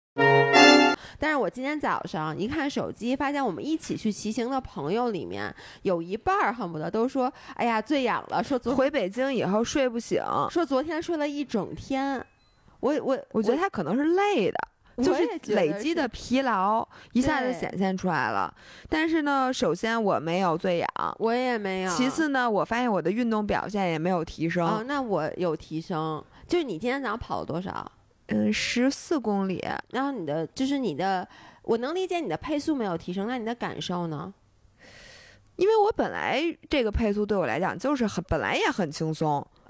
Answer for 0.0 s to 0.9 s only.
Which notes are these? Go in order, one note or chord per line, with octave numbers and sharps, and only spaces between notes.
C#3 A#4
C4 D4 F#4 G#4 F5 A5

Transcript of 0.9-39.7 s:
但是我今天早上一看手机，发现我们一起去骑行的朋友里面有一半儿恨不得都说：“哎呀，醉氧了。”说昨 回北京以后睡不醒，说昨天睡了一整天。我我我觉得他可能是累的。就是累积的疲劳一下子显现出来了，但是呢，首先我没有醉氧，我也没有。其次呢，我发现我的运动表现也没有提升。哦，那我有提升，就是你今天早上跑了多少？嗯，十四公里。然后你的就是你的，我能理解你的配速没有提升，那你的感受呢？因为我本来这个配速对我来讲就是很本来也很轻松。